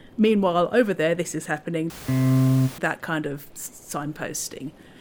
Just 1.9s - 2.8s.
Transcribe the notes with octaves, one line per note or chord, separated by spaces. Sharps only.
C3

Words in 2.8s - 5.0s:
That kind of signposting.